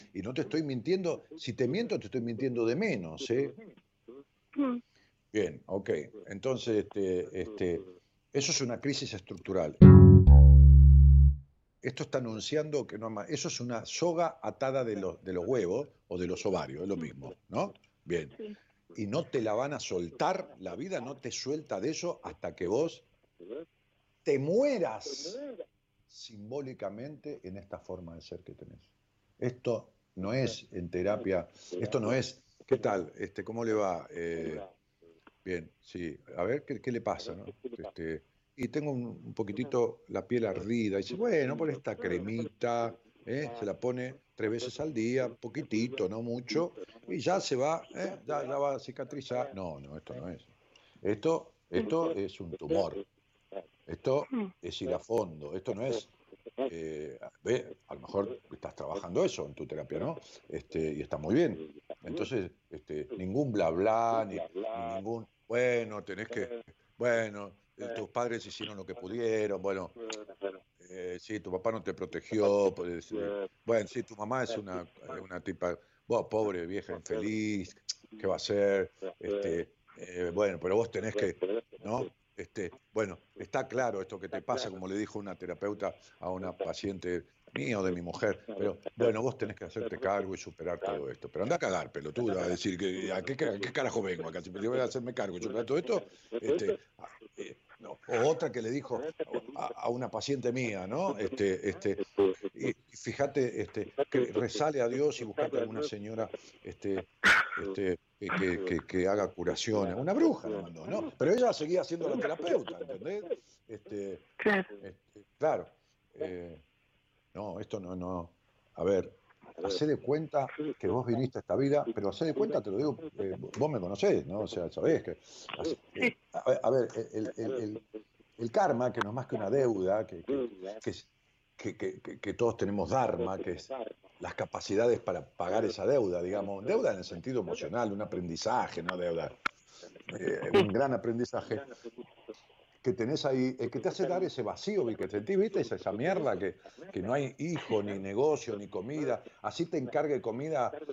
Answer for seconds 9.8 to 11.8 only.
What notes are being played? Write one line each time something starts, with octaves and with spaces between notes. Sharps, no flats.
E2 G2 C#3 F#3
C#2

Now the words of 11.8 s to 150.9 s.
Esto está anunciando que no eso es una soga atada de los, de los huevos o de los ovarios, es lo mismo, ¿no? Bien. Y no te la van a soltar, la vida no te suelta de eso hasta que vos te mueras simbólicamente en esta forma de ser que tenés. Esto no es en terapia, esto no es, ¿qué tal? Este, ¿Cómo le va? Eh, Bien, sí. A ver, ¿qué, qué le pasa? no? Este, y tengo un, un poquitito la piel ardida. Y dice, bueno, por esta cremita, ¿eh? se la pone tres veces al día, poquitito, no mucho, y ya se va, ¿eh? ya, ya va a cicatrizar. No, no, esto no es. Esto, esto es un tumor. Esto es ir a fondo. Esto no es. Eh, ve, a lo mejor estás trabajando eso en tu terapia, ¿no? Este, y está muy bien. Entonces, este, ningún bla bla, ni, ni ningún, bueno, tenés que, bueno, eh, tus padres hicieron lo que pudieron, bueno, eh, sí, tu papá no te protegió, pues, eh, bueno, sí, tu mamá es una, una tipa, vos, pobre vieja infeliz, ¿qué va a hacer? Este, eh, bueno, pero vos tenés que, ¿no? Este, bueno, está claro esto que te pasa, como le dijo una terapeuta a una paciente mía o de mi mujer, pero bueno, vos tenés que hacerte cargo y superar todo esto. Pero anda a cagar, pelotudo, a decir, que, ¿a qué, a qué carajo vengo acá? Si me voy a hacerme cargo y superar todo esto, este, ah, eh, no. o otra que le dijo a, a una paciente mía, ¿no? Este, este, y, fíjate, este, que resale a Dios y buscate alguna señora, este, este, que, que- que- que haga curaciones. Una bruja le mandó, ¿no? Pero ella seguía siendo la terapeuta, ¿entendés? Este, Claro. este, claro. eh, no, esto no, no. A ver, hacé de cuenta que vos viniste a esta vida, pero hacé de cuenta, te lo digo, eh, vos me conocés, ¿no? O sea, sabés que... eh, a, a ver, el, el- el- el karma, que no es más que una deuda, que, que- que es- que, que- que- que todos tenemos dharma, que es las capacidades para pagar esa deuda, digamos, deuda en el sentido emocional, un aprendizaje, no deuda, eh, un gran aprendizaje que tenés ahí, el que te hace dar ese vacío que sentís, viste, esa, esa mierda que, que no hay hijo, ni negocio, ni comida, así te encargue comida,